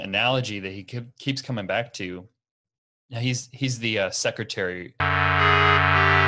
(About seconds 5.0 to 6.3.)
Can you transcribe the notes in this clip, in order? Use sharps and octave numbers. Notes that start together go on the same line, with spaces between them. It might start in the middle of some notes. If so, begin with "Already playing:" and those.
Already playing: F#2 D3
G#4
G4